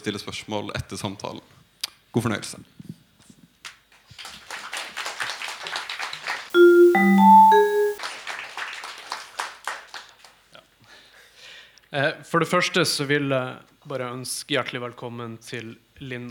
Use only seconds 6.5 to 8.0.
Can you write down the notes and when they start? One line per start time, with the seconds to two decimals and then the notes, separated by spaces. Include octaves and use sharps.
6.54 F4
6.95 G3
7.18 A5
7.52 G#4